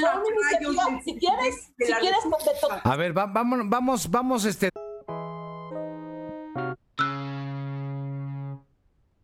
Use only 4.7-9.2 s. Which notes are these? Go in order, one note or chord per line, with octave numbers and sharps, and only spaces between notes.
G#4 E5
E3 E4 G#4 D#5 C6
D#4 C5 D#5
C3 F#4 C#5 F5 F6
C#3 E6 F#6